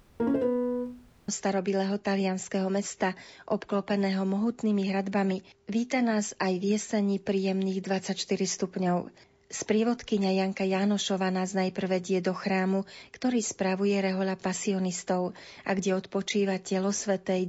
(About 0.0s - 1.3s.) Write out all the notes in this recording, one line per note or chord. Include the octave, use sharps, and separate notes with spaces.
A#3
C#4
C5
B3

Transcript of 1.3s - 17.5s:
starobilého talianského mesta, obklopeného mohutnými hradbami, víta nás aj v jeseni príjemných 24 stupňov. Sprievodkyňa Janka Jánošova nás najprv vedie do chrámu, ktorý spravuje rehoľa pasionistov a kde odpočíva telo svetej